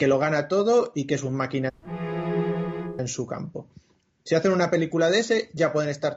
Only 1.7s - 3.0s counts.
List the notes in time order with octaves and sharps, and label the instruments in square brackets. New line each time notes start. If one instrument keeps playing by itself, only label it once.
[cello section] E3 F3 G#4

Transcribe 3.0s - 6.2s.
en su campo. Si hacen una película de ese, ya pueden estar